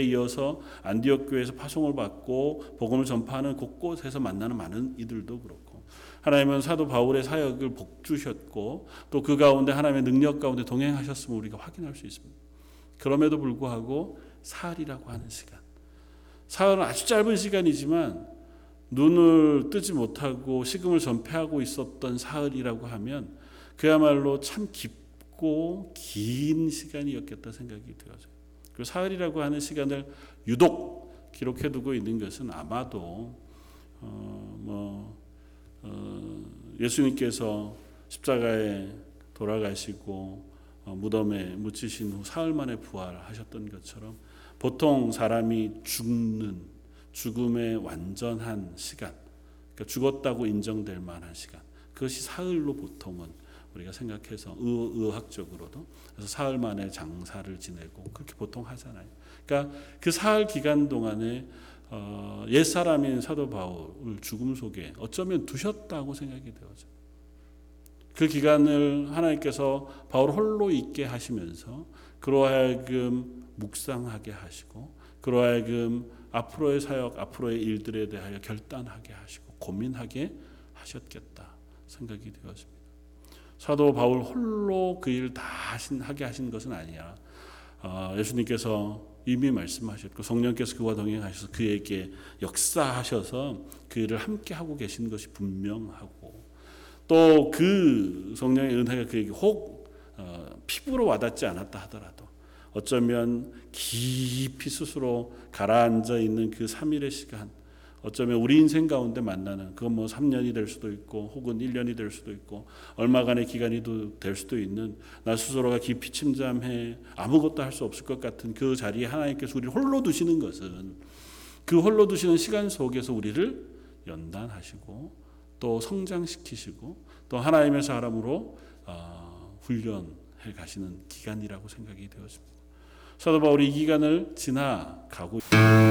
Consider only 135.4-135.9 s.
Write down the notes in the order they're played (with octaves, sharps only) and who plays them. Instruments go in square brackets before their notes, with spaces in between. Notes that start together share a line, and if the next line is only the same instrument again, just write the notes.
[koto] A2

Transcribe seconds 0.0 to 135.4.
이어서 안디옥 교회에서 파송을 받고 복음을 전파하는 곳곳에서 만나는 많은 이들도 그렇고 하나님은 사도 바울의 사역을 복주셨고 또그 가운데 하나님의 능력 가운데 동행하셨음을 우리가 확인할 수 있습니다. 그럼에도 불구하고 사흘이라고 하는 시간. 사흘은 아주 짧은 시간이지만 눈을 뜨지 못하고 식음을 전폐하고 있었던 사흘이라고 하면 그야말로 참 깊고 긴 시간이었겠다 생각이 들어져요. 그 사흘이라고 하는 시간을 유독 기록해두고 있는 것은 아마도 어, 뭐 어, 예수님께서 십자가에 돌아가시고 어, 무덤에 묻히신 후 사흘 만에 부활하셨던 것처럼 보통 사람이 죽는 죽음의 완전한 시간, 그러니까 죽었다고 인정될 만한 시간, 그것이 사흘로 보통은 우리가 생각해서 의, 의학적으로도 그래서 사흘 만에 장사를 지내고 그렇게 보통 하잖아요. 그러니까 그 사흘 기간 동안에 어, 옛 사람인 사도 바울을 죽음 속에 어쩌면 두셨다고 생각이 되어져. 그 기간을 하나님께서 바울 홀로 있게 하시면서 그로 하여금 묵상하게 하시고 그로 하여금 앞으로의 사역, 앞으로의 일들에 대하여 결단하게 하시고 고민하게 하셨겠다 생각이 되었습니다. 사도 바울 홀로 그 일을 다 하신, 하게 하신 것은 아니야. 어, 예수님께서 이미 말씀하셨고 성령께서 그와 동행하셔서 그에게 역사하셔서 그 일을 함께 하고 계신 것이 분명하고 또그 성령의 은혜가 그에게 혹 어, 피부로 와닿지 않았다 하더라도 어쩌면 깊이 스스로 가라앉아 있는 그 3일의 시간 어쩌면 우리 인생 가운데 만나는 그건 뭐 3년이 될 수도 있고 혹은 1년이 될 수도 있고 얼마간의 기간이 될 수도 있는 나 스스로가 깊이 침잠해 아무것도 할수 없을 것 같은 그 자리에 하나님께서 우리를 홀로 두시는 것은 그 홀로 두시는 시간 속에서 우리를 연단하시고 또 성장시키시고 또 하나님의 사람으로 어, 훈련해 가시는 기간이라고 생각이 되었습니다. 사도 바울이 이 기간을 지나가고